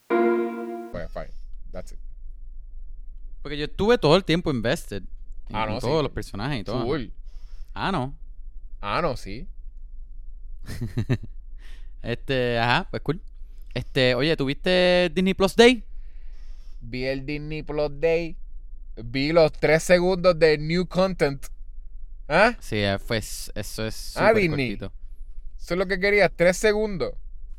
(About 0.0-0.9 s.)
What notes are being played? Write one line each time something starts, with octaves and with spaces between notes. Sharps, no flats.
A#3 E4 F4 A#4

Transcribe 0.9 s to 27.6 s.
Pues fine, that's it. Porque yo estuve todo el tiempo invested. En, Ah, en no, sí. todos los personajes y todo. Cool. Ah, no. Ah, no, sí. Este, ajá, pues cool. Este, oye, ¿tuviste Disney Plus Day? Vi el Disney Plus Day. Vi los tres segundos de new content. ¿Ah? Sí, eh, fue, eso es Ah, súper Disney. cortito. Eso es lo que quería, tres segundos.